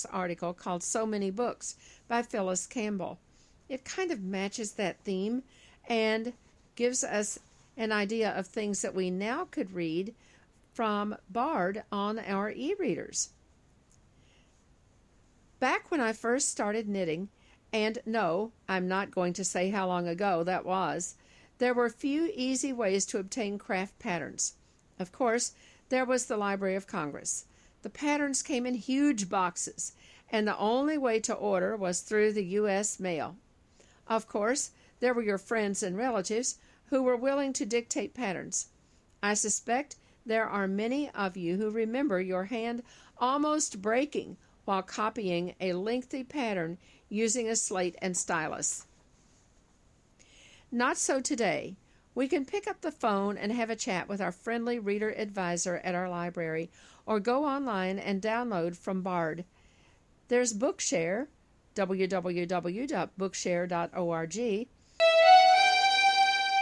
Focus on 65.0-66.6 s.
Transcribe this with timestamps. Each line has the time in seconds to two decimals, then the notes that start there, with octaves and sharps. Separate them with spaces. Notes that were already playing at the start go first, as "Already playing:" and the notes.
Already playing: E5
65.24 F#5
65.55 G5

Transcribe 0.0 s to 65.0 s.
article called So Many Books by Phyllis Campbell. It kind of matches that theme and gives us an idea of things that we now could read from Bard on our e readers. Back when I first started knitting, and no, I'm not going to say how long ago that was, there were few easy ways to obtain craft patterns. Of course, there was the Library of Congress. The patterns came in huge boxes, and the only way to order was through the U.S. mail. Of course, there were your friends and relatives who were willing to dictate patterns. I suspect there are many of you who remember your hand almost breaking while copying a lengthy pattern using a slate and stylus. Not so today. We can pick up the phone and have a chat with our friendly reader advisor at our library or go online and download from Bard. There's Bookshare, www.bookshare.org,